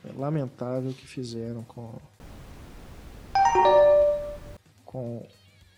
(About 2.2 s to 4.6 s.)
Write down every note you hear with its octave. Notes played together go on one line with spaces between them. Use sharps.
G5
A#5
F#4
D5